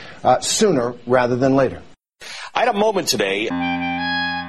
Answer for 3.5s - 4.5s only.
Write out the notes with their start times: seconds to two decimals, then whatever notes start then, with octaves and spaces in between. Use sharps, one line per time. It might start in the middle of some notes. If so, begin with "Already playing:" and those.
Already playing: F2
3.60 G5
3.79 G5
3.98 G#5